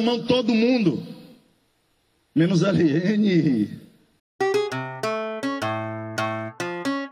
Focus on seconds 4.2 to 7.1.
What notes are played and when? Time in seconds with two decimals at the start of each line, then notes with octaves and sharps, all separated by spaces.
4.40 G4
4.54 G#4
4.72 C3
5.03 A3
5.43 C#4
5.62 A2
6.18 A2
6.60 F3
6.85 C#4